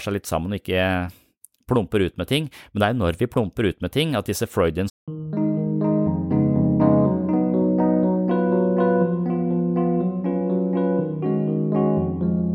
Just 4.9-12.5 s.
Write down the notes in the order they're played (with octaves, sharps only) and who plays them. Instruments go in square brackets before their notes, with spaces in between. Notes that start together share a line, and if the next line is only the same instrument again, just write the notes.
[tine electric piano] D#3
G#3 D#4
D#3
G#3 D#4
F2
C#3 G#3 B3 D#4
F2
C#3 G#3 B3 D#4
F#3
B3 D#4
F#3
B3 D#4
F#3
B3 F4 B4
F#3
B3 F4 B4
F3
B3 F4
F3
B3 F4
F#3
C#4 F4 B4
F#3
C#4 F4 B4
D#3
G#3 C#4 F#4
D#3
G#3 C#4 F#4
F2
F3 G#3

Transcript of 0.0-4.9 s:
seg litt sammen og ikke plumper ut med ting, men det er når vi plumper ut med ting at disse Freudian